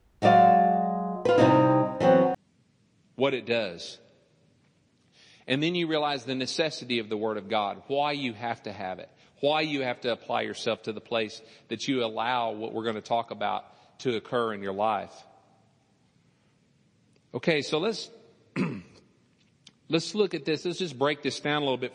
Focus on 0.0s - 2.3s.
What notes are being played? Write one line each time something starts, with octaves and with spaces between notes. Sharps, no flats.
F#3 G#3 F#4 D5 F5
F4 B4
C3 G3 A#3 C4 D#4 E4
E3 F#3 B3 C4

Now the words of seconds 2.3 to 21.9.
what it does. And then you realize the necessity of the Word of God, why you have to have it, why you have to apply yourself to the place that you allow what we're going to talk about to occur in your life. Okay, so let's, let's look at this. Let's just break this down a little bit.